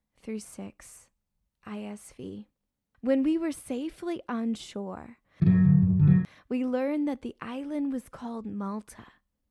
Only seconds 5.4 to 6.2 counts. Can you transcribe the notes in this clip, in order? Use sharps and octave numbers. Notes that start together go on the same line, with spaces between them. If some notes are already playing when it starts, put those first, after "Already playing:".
E3
G2 F#3
D3
G2
D3
F#3